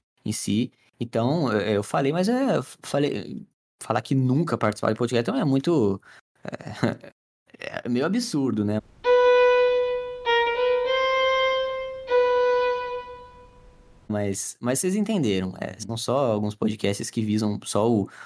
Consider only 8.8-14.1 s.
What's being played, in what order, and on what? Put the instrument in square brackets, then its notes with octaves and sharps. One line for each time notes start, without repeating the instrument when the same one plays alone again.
[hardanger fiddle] B4
A#4
B4
C5
B4